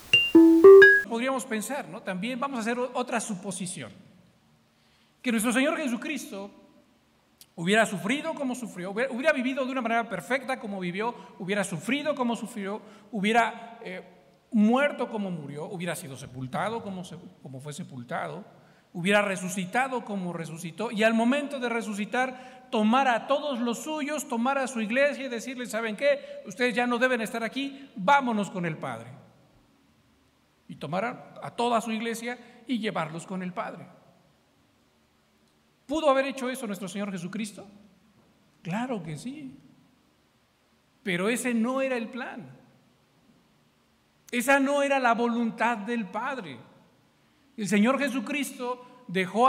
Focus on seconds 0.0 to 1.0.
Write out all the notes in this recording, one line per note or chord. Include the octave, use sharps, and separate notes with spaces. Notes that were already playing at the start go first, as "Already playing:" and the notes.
F7
E4
G4
G#6